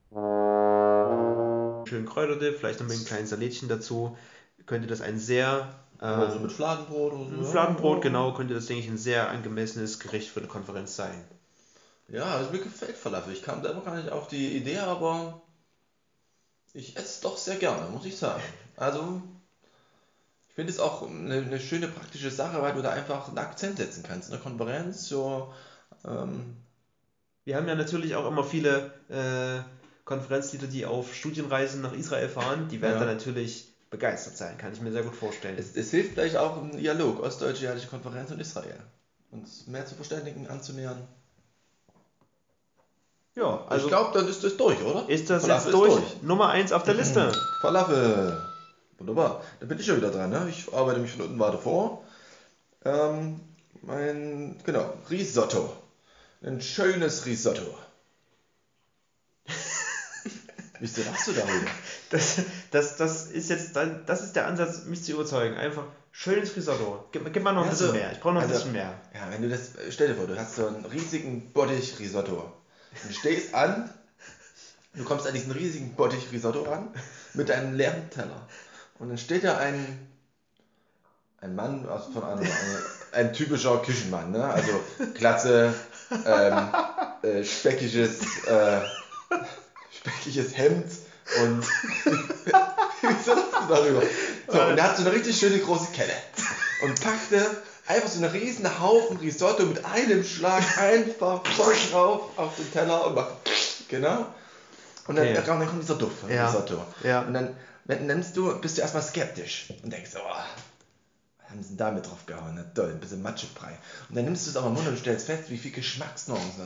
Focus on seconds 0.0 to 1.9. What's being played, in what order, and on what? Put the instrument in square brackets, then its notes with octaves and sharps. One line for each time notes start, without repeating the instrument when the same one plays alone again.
[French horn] G#2
A#2
A#2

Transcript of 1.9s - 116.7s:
schönen Kräuterdip, vielleicht noch mit einem kleinen Salätchen dazu, könnte das ein sehr Oder so äh, mit Fladenbrot oder so. mit Fladenbrot, genau, könnte das, denke ich, ein sehr angemessenes Gericht für eine Konferenz sein. Ja, also mir gefällt Falafel. Ich kam selber gar nicht auf die Idee, aber ich esse es doch sehr gerne, muss ich sagen. Also, ich finde es auch eine, eine schöne praktische Sache, weil du da einfach einen Akzent setzen kannst. In der Konferenz, so, ähm, Wir haben ja natürlich auch immer viele äh, Konferenzleader, die auf Studienreisen nach Israel fahren, die werden Ja. da natürlich begeistert sein, kann ich mir sehr gut vorstellen. es, es hilft vielleicht auch im Dialog, Ostdeutsche Konferenz und Israel. Uns mehr zu verständigen, anzunähern. ja, also ich glaube, dann ist das durch, oder? ist das Falafel jetzt durch? durch. Nummer 1 auf der Liste. Falafel. Wunderbar. Da bin ich schon wieder dran. Ne? Ich arbeite mich von unten weiter vor. Ähm, mein, genau, Risotto. Ein schönes Risotto. Wieso lachst du da wieder? Das, das, das ist jetzt dann, das ist der Ansatz, mich zu überzeugen. Einfach schönes Risotto. Gib, gib mal noch ein Also, bisschen mehr. Ich brauche noch ein also, bisschen mehr. Ja, wenn du das, stell dir vor, du hast so einen riesigen Bottich Risotto. Du stehst an, du kommst an diesen riesigen Bottich Risotto ran, mit einem leeren Teller. Und dann steht da ein, ein Mann aus, von einem, ein, ein typischer Küchenmann, ne? Also Glatze, ähm, äh, speckiges, äh, speckiges Hemd und wieso lachst du darüber? So, und er hat so eine richtig schöne große Kelle und packte einfach so einen riesen Haufen Risotto mit einem Schlag einfach drauf auf den Teller und macht genau. Und dann, Okay. dann kommt dieser Duft von Ja. Risotto. Ja. Und dann, dann nimmst du, bist du erstmal skeptisch und denkst, oh, haben sie denn da mit drauf gehauen? Na toll, ein bisschen Matschebrei. Und dann nimmst du es aber im Mund und stellst fest, wie viel Geschmacksnuancen da